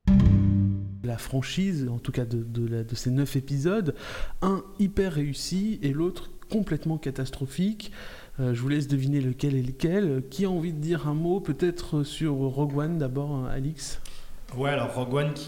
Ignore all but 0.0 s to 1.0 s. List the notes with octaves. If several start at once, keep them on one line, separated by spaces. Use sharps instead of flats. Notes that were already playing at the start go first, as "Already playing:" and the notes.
G3
C3
E2
G2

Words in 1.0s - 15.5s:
la franchise, en tout cas de ces neuf épisodes. Un hyper réussi et l'autre complètement catastrophique. Euh, je vous laisse deviner lequel est lequel. Qui a envie de dire un mot peut-être sur Rogue One d'abord, hein, Alix? Ouais, alors Rogue One, qui,